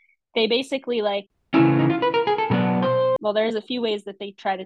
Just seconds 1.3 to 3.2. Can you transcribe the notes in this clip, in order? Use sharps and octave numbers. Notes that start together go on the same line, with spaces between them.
C#3 E3 A3 C#4 E4
D#4
F4
B4
A#4
G#4
A4
B2 F#3 B3 D4 A#4
C5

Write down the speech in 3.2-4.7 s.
well, there's a few ways that they try to